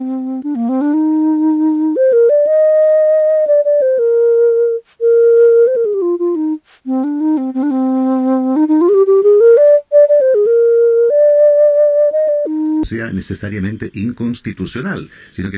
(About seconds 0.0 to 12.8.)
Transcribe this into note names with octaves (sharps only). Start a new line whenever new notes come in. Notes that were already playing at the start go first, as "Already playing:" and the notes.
Already playing: C4
D4
A#3
C4
D4
D#4
C5
A#4
D5
D#5
D5
D5
C5
A#4
A#4
C5
A#4
G#4
G4
F4
F4
D#4
C4
D4
D#4
C4
C4
D4
C4
D#4
D#4
F4
G#4
G4
G4
G#4
A#4
D5
D5
D5
C5
G#4
A#4
D5
D#5
D5
D#4